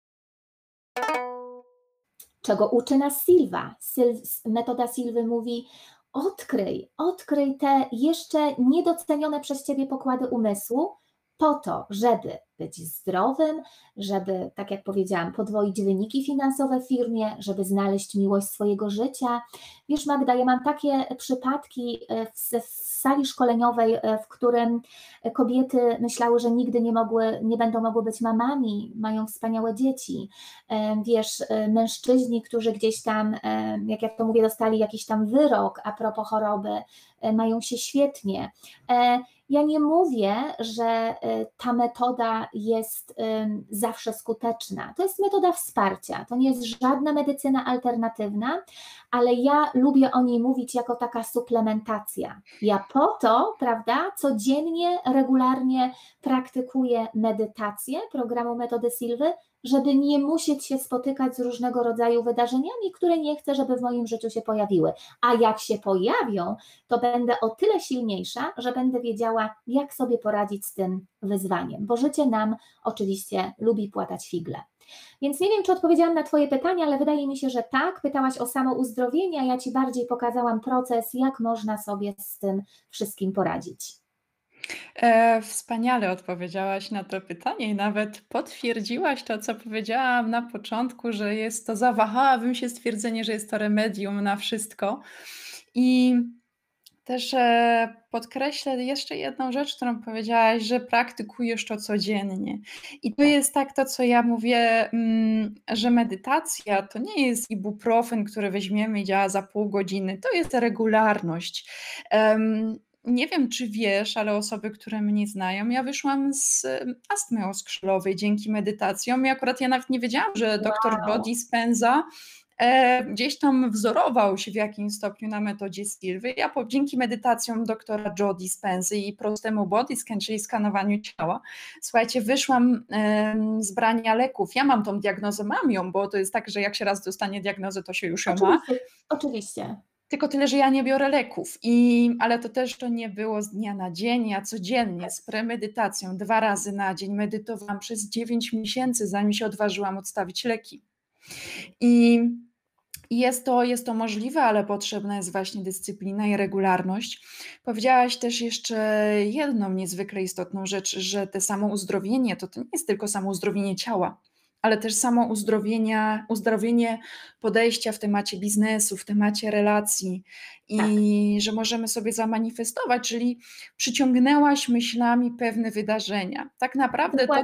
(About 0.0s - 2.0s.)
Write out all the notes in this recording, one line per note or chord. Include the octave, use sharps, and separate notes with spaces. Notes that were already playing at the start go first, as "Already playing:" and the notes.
B3
A4
D#4
B3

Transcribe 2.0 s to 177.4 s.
czego uczy nas Silva. metoda Silwy mówi: odkryj, odkryj te jeszcze niedocenione przez ciebie pokłady umysłu, po to, żeby być zdrowym, żeby, tak jak powiedziałam, podwoić wyniki finansowe w firmie, żeby znaleźć miłość swojego życia. Wiesz, Magda, ja mam takie przypadki e, w, w sali szkoleniowej, e, w którym kobiety myślały, że nigdy nie, mogły, nie będą mogły być mamami, mają wspaniałe dzieci. E, wiesz, mężczyźni, którzy gdzieś tam, jak ja to mówię, dostali jakiś tam wyrok a propos choroby, mają się świetnie. Ja nie mówię, że y, ta metoda jest zawsze skuteczna. To jest metoda wsparcia, to nie jest żadna medycyna alternatywna, ale ja lubię o niej mówić jako taka suplementacja. Ja po to, prawda, codziennie, regularnie praktykuję medytację programu metody Silwy, żeby nie musieć się spotykać z różnego rodzaju wydarzeniami, które nie chcę, żeby w moim życiu się pojawiły. A jak się pojawią, to będę o tyle silniejsza, że będę wiedziała, jak sobie poradzić z tym wyzwaniem, bo życie nam oczywiście lubi płatać figle. Więc nie wiem, czy odpowiedziałam na Twoje pytanie, ale wydaje mi się, że tak. Pytałaś o samo uzdrowienie, a ja Ci bardziej pokazałam proces, jak można sobie z tym wszystkim poradzić. E, wspaniale odpowiedziałaś na to pytanie i nawet potwierdziłaś to, co powiedziałam na początku, że jest to, zawahałabym się stwierdzenie, że jest to remedium na wszystko. I też e, podkreślę jeszcze jedną rzecz, którą powiedziałaś, że praktykujesz to codziennie. I to jest tak to, co ja mówię, mm, że medytacja to nie jest ibuprofen, który weźmiemy i działa za pół godziny. To jest regularność. Nie wiem, czy wiesz, ale osoby, które mnie znają, ja wyszłam z astmy oskrzelowej dzięki medytacjom i akurat ja nawet nie wiedziałam, że dr wow. Jody Spenza e, gdzieś tam wzorował się w jakimś stopniu na metodzie Silwy. Ja po, dzięki medytacjom doktora Jody Spenzy i prostemu body scan, czyli skanowaniu ciała, słuchajcie, wyszłam e, z brania leków. Ja mam tą diagnozę, mam ją, bo to jest tak, że jak się raz dostanie diagnozę, to się już ją oczywiście, ma. Oczywiście. Tylko tyle, że ja nie biorę leków. I, ale to też to nie było z dnia na dzień. Ja codziennie z premedytacją dwa razy na dzień medytowałam przez 9 miesięcy, zanim się odważyłam odstawić leki. I jest to, jest to możliwe, ale potrzebna jest właśnie dyscyplina i regularność. Powiedziałaś też jeszcze jedną niezwykle istotną rzecz, że te samo uzdrowienie to, to nie jest tylko samo uzdrowienie ciała ale też samo uzdrowienia, uzdrowienie podejścia w temacie biznesu, w temacie relacji i tak. że możemy sobie zamanifestować, czyli przyciągnęłaś myślami pewne wydarzenia. Tak naprawdę Dokładnie.